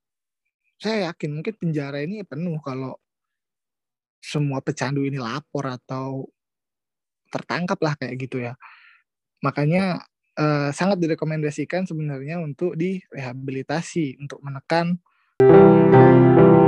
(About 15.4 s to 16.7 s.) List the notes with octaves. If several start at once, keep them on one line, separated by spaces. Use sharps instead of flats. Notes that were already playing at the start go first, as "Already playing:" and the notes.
Already playing: C3 G4
E3 G3
C3 G4
F4
G4
E3 G3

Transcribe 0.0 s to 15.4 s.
saya yakin mungkin penjara ini penuh kalau semua pecandu ini lapor atau tertangkap lah kayak gitu ya makanya uh, sangat direkomendasikan sebenarnya untuk direhabilitasi untuk menekan